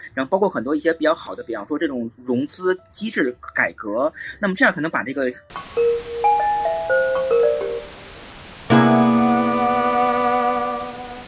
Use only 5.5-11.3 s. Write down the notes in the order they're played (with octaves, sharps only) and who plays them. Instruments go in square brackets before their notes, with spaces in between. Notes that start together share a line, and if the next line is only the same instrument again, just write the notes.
[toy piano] C#6
A#4
G#5
D#5
E5
C5
C#6
A#4
D5
G4
[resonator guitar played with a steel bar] C3 E4 G#4 [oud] A#3 [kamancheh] B3 F#5 [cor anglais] D5